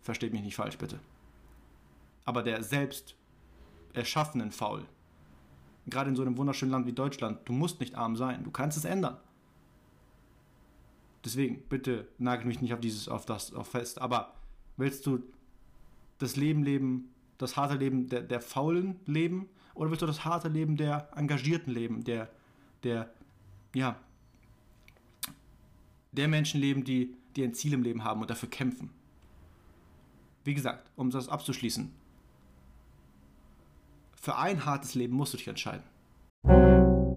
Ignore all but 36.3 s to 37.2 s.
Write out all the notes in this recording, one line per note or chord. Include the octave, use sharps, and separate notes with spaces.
C2 C3 F#3 C4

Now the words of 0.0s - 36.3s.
Versteht mich nicht falsch, bitte. Aber der selbst erschaffenen faul. Gerade in so einem wunderschönen Land wie Deutschland, du musst nicht arm sein, du kannst es ändern. Deswegen, bitte nagel mich nicht auf dieses, auf das auf fest. Aber willst du das Leben leben, das harte Leben der, der Faulen leben? Oder willst du das harte Leben der Engagierten leben, der, der, ja, der Menschen leben, die, die ein Ziel im Leben haben und dafür kämpfen? Wie gesagt, um das abzuschließen, für ein hartes Leben musst du dich entscheiden.